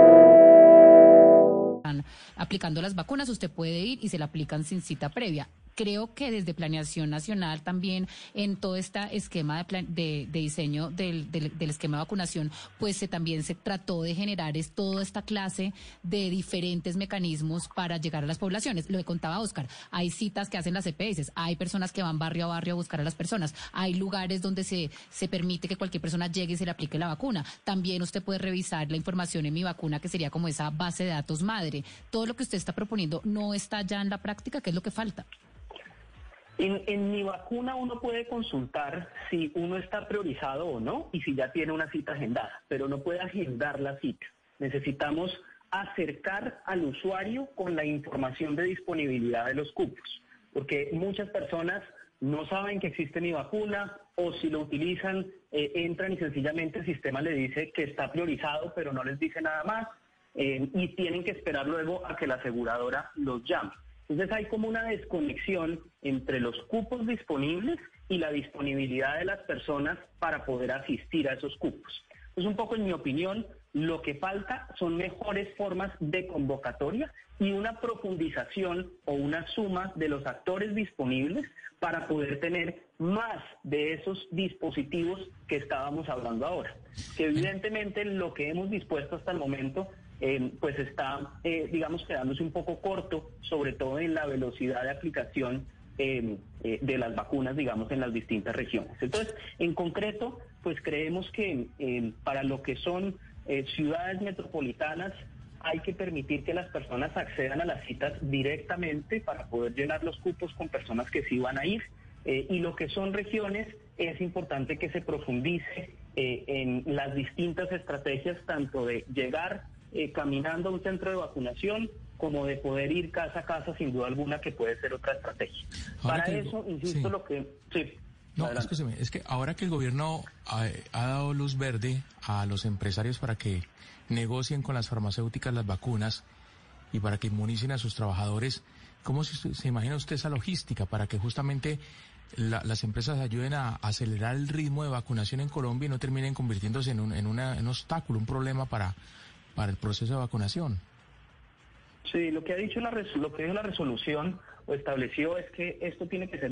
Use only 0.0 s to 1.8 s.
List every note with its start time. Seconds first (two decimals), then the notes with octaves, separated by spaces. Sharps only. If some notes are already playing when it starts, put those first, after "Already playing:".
Already playing: C2 C3 F3 B3 E4
0.36 A2 E3 G3 B3